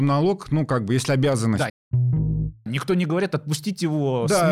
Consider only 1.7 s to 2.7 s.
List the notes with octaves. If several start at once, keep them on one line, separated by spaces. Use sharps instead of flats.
B2
A1 D#3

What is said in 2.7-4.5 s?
никто не говорит отпустить его да,